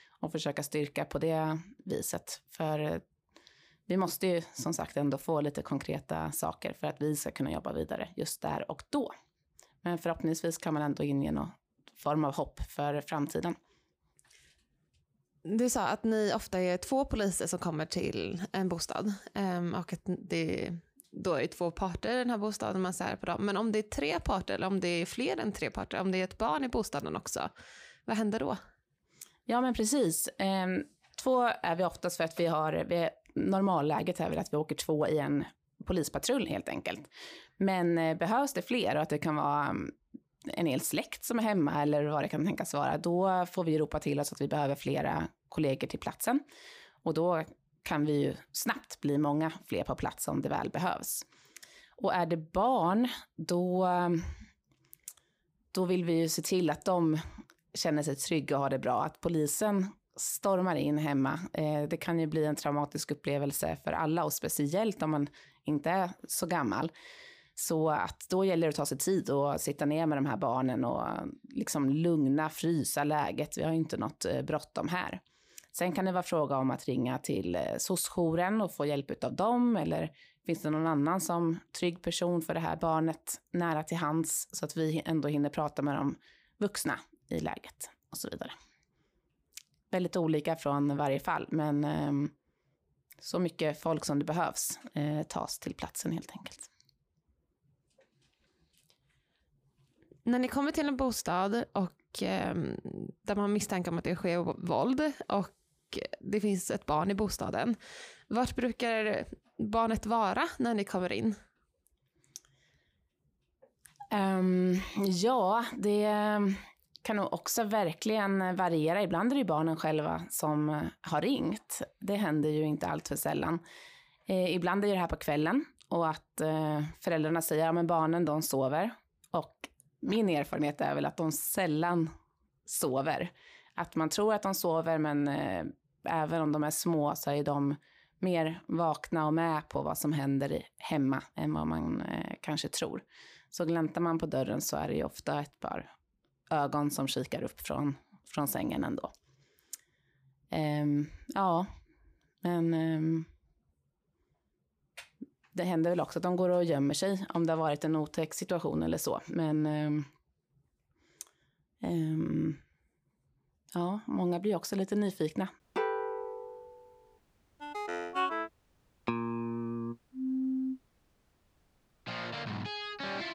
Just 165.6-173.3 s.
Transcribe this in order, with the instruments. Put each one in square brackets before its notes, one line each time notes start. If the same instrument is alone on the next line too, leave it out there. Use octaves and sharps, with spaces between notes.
[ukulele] G4 A4 B4
[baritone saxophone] D4
G#4
F2
[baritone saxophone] C#4 [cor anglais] F#4
[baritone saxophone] A3 [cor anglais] E4
[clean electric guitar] A#2
[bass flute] C4
[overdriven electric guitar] A#2 F3
D3 A#3
B1 G#2
G#4
G3 C#4
E4 F4